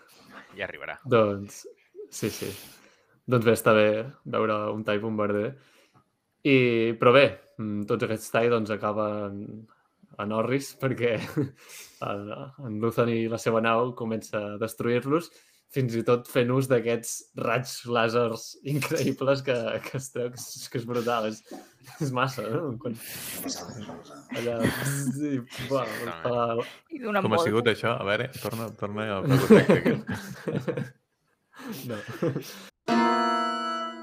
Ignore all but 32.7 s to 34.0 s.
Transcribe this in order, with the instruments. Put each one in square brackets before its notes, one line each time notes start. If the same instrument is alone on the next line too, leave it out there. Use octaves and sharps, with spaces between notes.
[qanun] A#3 B3 F4 [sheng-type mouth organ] E4 F#6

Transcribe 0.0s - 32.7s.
Ja arribarà. doncs, sí, sí. Doncs bé, està bé veure un Tai bombarder. I, però bé, mm, tots aquests Tai doncs, acaben a Norris perquè en, en Luthen i la seva nau comença a destruir-los fins i tot fent ús d'aquests raigs làsers increïbles que, que es treu, que és, que és brutal. És, és massa, no? Quan allà... I, bueno, fa, I Com ha sigut això? A veure, torna, torna a aquest. No.